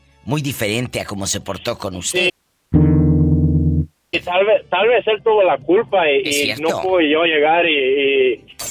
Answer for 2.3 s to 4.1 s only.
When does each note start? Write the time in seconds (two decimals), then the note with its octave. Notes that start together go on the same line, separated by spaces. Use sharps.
2.74 E2 D3 D#3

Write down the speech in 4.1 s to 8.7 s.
Sí, tal vez, tal vez él tuvo la culpa y, no pude yo llegar y, y,